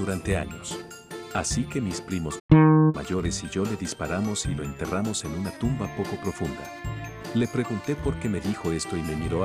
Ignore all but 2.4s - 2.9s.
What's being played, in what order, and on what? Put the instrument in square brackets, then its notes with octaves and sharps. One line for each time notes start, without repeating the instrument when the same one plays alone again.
[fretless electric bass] D#3